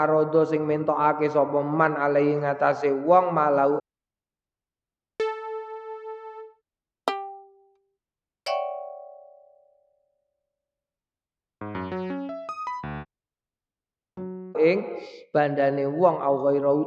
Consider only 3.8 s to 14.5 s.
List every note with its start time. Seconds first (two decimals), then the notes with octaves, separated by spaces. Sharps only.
5.20 A4
7.08 G4
8.46 C#5 D5 E5 F#5 G5 C#6
11.61 G#2
11.75 F#2
11.92 F#3
12.10 C#4
12.29 E5
12.49 D#6
12.67 B5
12.83 D2
14.17 F#3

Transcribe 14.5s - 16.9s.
ing bandane wong au ghairahu